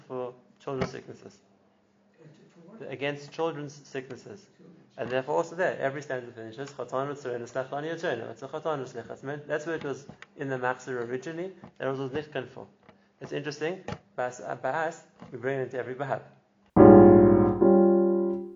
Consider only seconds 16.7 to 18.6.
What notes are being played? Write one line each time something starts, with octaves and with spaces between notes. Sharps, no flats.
A#1 G#2 G3 C#4 F4
G3 C#4 F4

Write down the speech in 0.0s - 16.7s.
for children's sicknesses against children's sicknesses. And therefore also there, every stanza finishes, Chatan Mitzvah Slachani Yatzona. It's a. That's where it was in the Machzor originally, that was Nitkan for. It's interesting, Bahas, uh, we bring it into every Bahab.